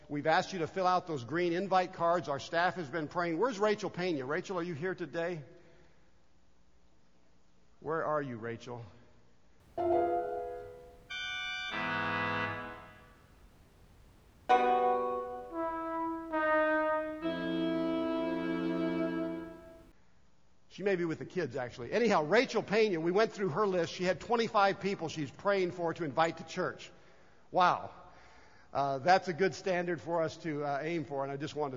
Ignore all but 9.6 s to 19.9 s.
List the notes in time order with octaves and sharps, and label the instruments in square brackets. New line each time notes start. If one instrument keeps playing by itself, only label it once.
[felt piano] F4 E5 F5
G#4 B4 F5
[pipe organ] F#5 D6 G6
G#2 E3 B3 E4
[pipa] G3 B3 F#4
[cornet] E4
D#4
[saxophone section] F2 F3 E4